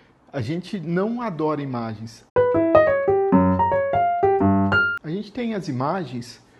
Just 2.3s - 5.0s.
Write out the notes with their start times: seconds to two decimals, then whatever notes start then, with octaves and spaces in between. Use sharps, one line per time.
2.36 B4
2.54 E4
2.75 D#5
2.87 C#5
3.08 G4
3.32 F#2
3.59 A#5
3.72 C#5
3.93 F5
4.23 G4
4.40 G2
4.72 F6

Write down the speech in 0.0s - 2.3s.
a gente não adora imagens.